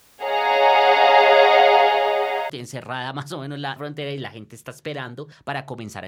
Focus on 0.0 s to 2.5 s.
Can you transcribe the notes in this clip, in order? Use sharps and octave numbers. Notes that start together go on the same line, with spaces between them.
G#4 C#5 D#5 F5 F#5 A#5